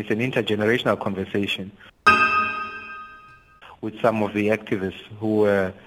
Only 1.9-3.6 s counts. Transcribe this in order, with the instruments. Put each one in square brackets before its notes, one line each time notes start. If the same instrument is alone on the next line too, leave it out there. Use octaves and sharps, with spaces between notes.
[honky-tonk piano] D#6 G6 D#7 E7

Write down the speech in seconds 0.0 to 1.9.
It's an intergenerational conversation